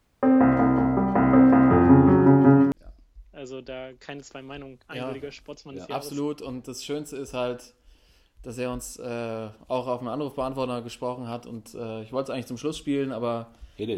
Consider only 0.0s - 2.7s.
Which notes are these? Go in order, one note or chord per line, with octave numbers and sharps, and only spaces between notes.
C4
C2
C2
C2
G3
C2
C4
C2
F2
C#3
F#3
C#3
C#3